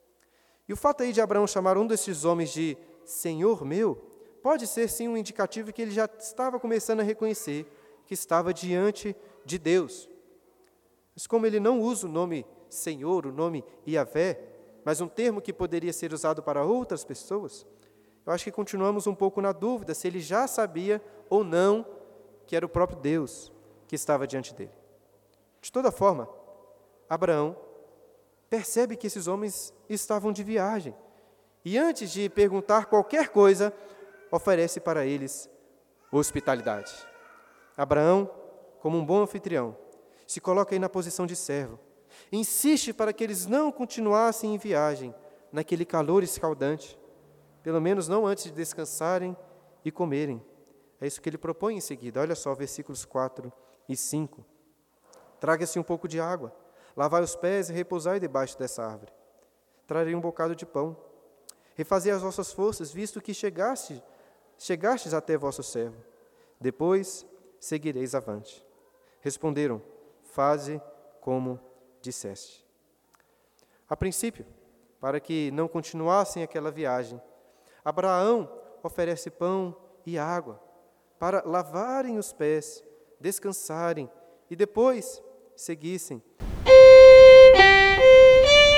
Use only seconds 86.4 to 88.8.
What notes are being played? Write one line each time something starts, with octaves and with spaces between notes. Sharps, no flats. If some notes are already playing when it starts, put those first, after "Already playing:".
C5
G4
C5
D5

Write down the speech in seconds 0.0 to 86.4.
E o fato aí de Abraão chamar um desses homens de Senhor meu, pode ser sim um indicativo que ele já estava começando a reconhecer que estava diante de Deus. Mas como ele não usa o nome Senhor, o nome Iavé, mas um termo que poderia ser usado para outras pessoas, eu acho que continuamos um pouco na dúvida se ele já sabia ou não que era o próprio Deus que estava diante dele. De toda forma, Abraão percebe que esses homens estavam de viagem e, antes de perguntar qualquer coisa, oferece para eles hospitalidade. Abraão, como um bom anfitrião, se coloca aí na posição de servo. Insiste para que eles não continuassem em viagem naquele calor escaldante, pelo menos não antes de descansarem e comerem. É isso que ele propõe em seguida. Olha só, versículos 4 e 5. Traga-se um pouco de água, lavai os pés e repousai debaixo dessa árvore. Trarei um bocado de pão. Refazei as vossas forças, visto que chegaste, chegastes até vosso servo. Depois seguireis avante. Responderam: Faze como disseste. A princípio, para que não continuassem aquela viagem, Abraão oferece pão e água para lavarem os pés, descansarem e depois seguissem